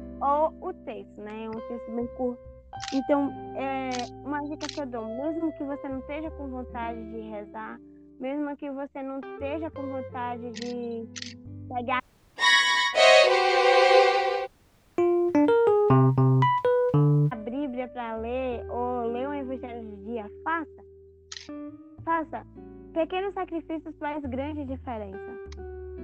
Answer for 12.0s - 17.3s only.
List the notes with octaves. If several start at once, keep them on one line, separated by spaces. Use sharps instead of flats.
B5 C#6 G#6 A#6
C5 C#5 D#5 E5 F#5
F#4 G4 B4 C5
F4
D4
A#4
G#4
C3
C3
B5
B4
D3